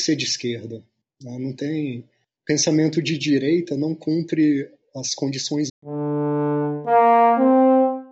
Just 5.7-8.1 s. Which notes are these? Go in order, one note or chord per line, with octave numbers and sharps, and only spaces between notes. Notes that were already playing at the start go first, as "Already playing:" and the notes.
D3
A#3
C4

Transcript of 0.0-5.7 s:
ser de esquerda, né? não tem pensamento de direita não cumpre as condições